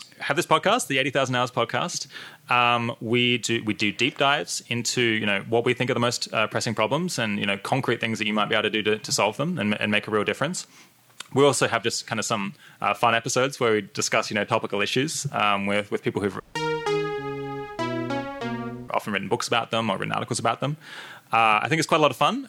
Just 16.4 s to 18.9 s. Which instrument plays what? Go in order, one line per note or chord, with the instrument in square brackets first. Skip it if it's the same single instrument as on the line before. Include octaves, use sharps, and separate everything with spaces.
[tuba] D#3 [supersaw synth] A#4
[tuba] D#3 [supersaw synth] G#4
[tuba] C#3
[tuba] B2 [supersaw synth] E4
[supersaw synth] C#4
[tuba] B2 [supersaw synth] A#3